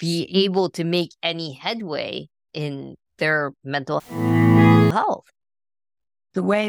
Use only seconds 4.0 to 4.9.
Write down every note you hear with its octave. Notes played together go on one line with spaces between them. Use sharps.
A2 E3 B3
G#4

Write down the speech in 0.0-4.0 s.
be able to make any headway in their mental